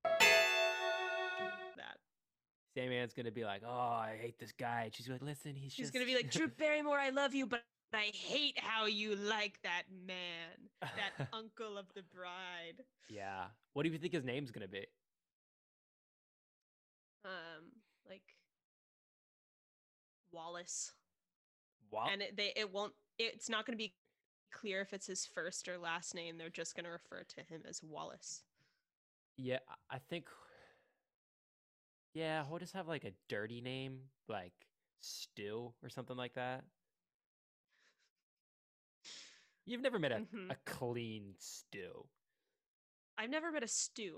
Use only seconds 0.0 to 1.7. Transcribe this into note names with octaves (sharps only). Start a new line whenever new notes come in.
C#5 E5
F#4 G#4 A4 B4 A5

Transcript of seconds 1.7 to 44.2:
that Sandman's gonna be like, oh, I hate this guy. She's like, listen, he's she's just going to be like drew barrymore i love you but i hate how you like that man that uncle of the bride yeah. What do you think his name's gonna be? um like wallace Wal- and it, they it won't it's not going to be clear if it's his first or last name they're just going to refer to him as wallace Yeah, I think. Yeah, he'll just have like a dirty name, like Stu or something like that. You've never met a, Mhm. a clean Stu. i've never met a Stu